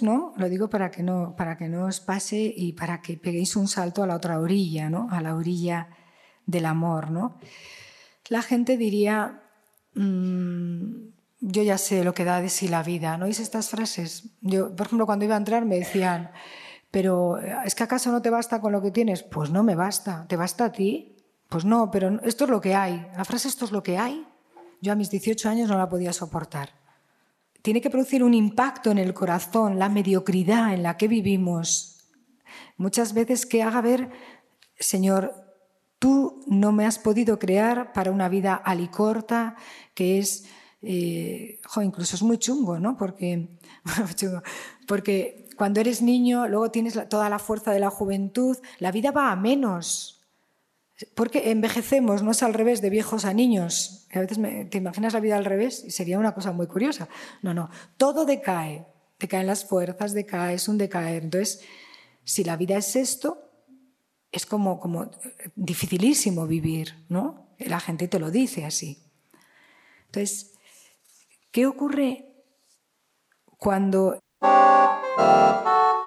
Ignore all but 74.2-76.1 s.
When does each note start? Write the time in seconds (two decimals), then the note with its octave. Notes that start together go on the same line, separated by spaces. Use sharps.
74.43 G#3 C4 D4 G4 C#5
75.03 C5
75.18 F2 D#3 G3 A#3 E5 F6
75.65 F#4 A4